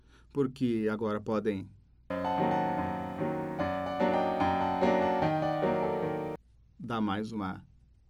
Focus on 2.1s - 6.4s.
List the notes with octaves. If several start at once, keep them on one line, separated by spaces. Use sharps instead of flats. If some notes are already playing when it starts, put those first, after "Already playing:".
Already playing: F#2 C5 D#5
F#5 A5
D#3 F#3 A#3
F#5 A5
F#2
D#3 F#3 A#3
F#2 D5 F#5
D5 F#5
F#3 A#3 D4
D#5 G5
F#2 G5 A#5
F#5 A5
F#3 A#3 D4
F#5 A5
D#3 D#5 G5
D5 F#5
F#3 A#3 A#4
A4
D#3 A#4